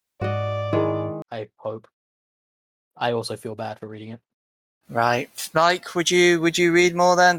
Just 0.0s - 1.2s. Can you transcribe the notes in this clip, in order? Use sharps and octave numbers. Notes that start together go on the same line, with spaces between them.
G#2 F#4 D5 D#5
D#3 G#3 E4 G#4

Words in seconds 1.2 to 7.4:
I hope. I also feel bad for reading it. Right, Mike, would you would you read more then?